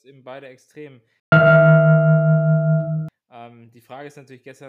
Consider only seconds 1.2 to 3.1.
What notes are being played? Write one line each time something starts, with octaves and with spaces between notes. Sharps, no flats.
D#3 E5 F6